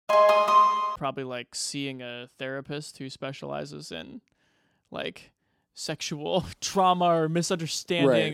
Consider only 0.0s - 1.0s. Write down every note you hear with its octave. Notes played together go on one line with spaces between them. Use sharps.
G#4 D#5 G#5 C6
C6 D#6
C6 D#6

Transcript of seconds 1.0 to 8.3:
probably like seeing a therapist who specializes in like sexual trauma or misunderstanding